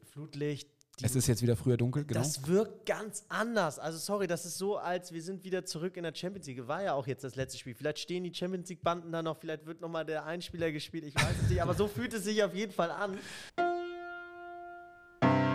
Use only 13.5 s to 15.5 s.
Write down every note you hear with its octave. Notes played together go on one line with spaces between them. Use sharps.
F4
G2 C3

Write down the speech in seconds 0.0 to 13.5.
Flutlicht, die, es ist jetzt wieder früher dunkel, genau. Das wirkt ganz anders. Also sorry, das ist so, als wir sind wieder zurück in der Champions League. War ja auch jetzt das letzte Spiel. Vielleicht stehen die Champions League Banden da noch, vielleicht wird nochmal der Einspieler gespielt. Ich weiß es nicht, aber so fühlt es sich auf jeden Fall an.